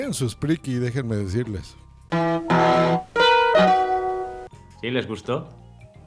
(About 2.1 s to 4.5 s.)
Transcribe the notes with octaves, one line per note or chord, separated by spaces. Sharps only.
E3
E2 B2
A#4 B4
F#3 F#4 D#5
F#4